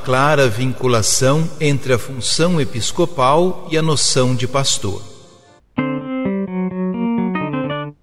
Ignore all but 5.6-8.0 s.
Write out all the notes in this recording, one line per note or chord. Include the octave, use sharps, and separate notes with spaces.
D3 C4 C5
C4
G3
F#3
F#3
A#3
F#3
D#4 D#5
D3
C4 C5
D3
D4 D5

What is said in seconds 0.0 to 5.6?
clara vinculação entre a função episcopal e a noção de pastor.